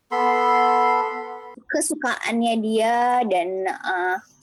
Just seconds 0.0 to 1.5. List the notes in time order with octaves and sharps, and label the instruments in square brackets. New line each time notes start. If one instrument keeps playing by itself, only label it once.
[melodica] B3 A4 B5 C6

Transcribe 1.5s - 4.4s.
kesukaannya dia dan eh,